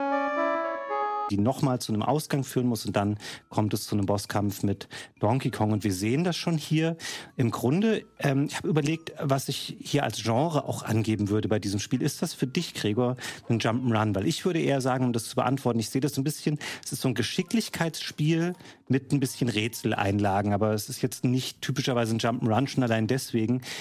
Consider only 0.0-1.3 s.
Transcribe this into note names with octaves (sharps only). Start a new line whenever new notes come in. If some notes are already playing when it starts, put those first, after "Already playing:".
Already playing: C#4
D5
E4
C#5
G#4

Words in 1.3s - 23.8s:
die nochmal zu einem Ausgang führen muss und dann kommt es zu einem Bosskampf mit Donkey Kong und wir sehen das schon hier. Im Grunde, ähm, ich habe überlegt, was ich hier als Genre auch angeben würde bei diesem Spiel. Ist das für dich, Gregor, ein Jump'n'Run? Weil ich würde eher sagen, um das zu beantworten, ich sehe das ein bisschen, es ist so ein Geschicklichkeitsspiel mit ein bisschen Rätseleinlagen, aber es ist jetzt nicht typischerweise ein Jump'n'Run schon allein deswegen,